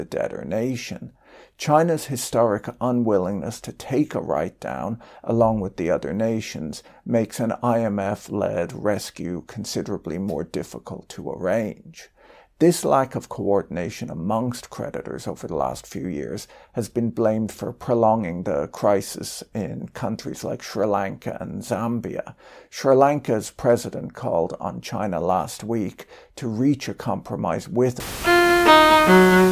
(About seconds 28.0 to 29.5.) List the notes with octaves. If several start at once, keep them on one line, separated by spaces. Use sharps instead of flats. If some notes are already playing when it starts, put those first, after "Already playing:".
F4
D#4
F#3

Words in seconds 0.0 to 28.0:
debtor nation. China's historic unwillingness to take a write down, along with the other nations, makes an IMF led rescue considerably more difficult to arrange. This lack of coordination amongst creditors over the last few years has been blamed for prolonging the crisis in countries like Sri Lanka and Zambia. Sri Lanka's president called on China last week to reach a compromise with